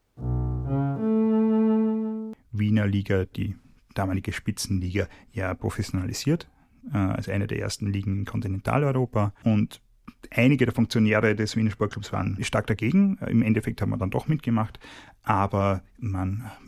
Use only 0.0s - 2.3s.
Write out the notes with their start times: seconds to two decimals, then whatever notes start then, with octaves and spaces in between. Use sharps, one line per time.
0.19 B1
0.67 C#3
0.99 A3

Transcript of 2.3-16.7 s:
Wiener Liga, die damalige Spitzenliga, ja professionalisiert, äh, als eine der ersten Ligen in Kontinentaleuropa. Und Einige der Funktionäre des Wiener Sportclubs waren stark dagegen. Im Endeffekt haben wir dann doch mitgemacht, aber man